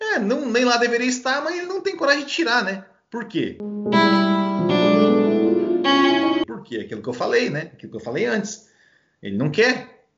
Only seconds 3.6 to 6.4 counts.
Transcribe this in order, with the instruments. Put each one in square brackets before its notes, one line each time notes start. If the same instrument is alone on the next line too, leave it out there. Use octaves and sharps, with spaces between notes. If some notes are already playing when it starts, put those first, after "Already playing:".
Already playing: [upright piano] G#3
G#3
[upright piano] G3 [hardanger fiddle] E4
[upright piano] F3
[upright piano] F#3 [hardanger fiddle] D4
[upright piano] G#3
A3
B3
E4
F4
F4
[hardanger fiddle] C#4 [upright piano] F4
[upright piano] F4
E4
D#4